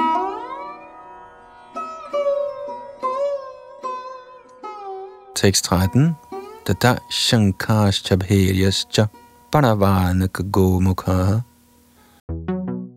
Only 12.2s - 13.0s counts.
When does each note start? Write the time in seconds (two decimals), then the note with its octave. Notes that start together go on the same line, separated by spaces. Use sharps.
12.29 E2
12.48 F#3
12.68 B2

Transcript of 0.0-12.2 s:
Tekst 13. Tata Shankash Chabheriascha Paravanak Kagomukha